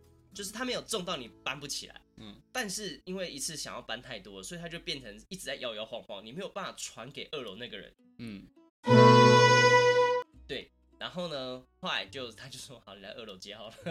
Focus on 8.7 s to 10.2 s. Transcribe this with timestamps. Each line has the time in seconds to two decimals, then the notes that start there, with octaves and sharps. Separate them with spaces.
8.89 B2 A3 B4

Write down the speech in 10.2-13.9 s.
对，然后呢，后来就他就说好，你来二楼接好了，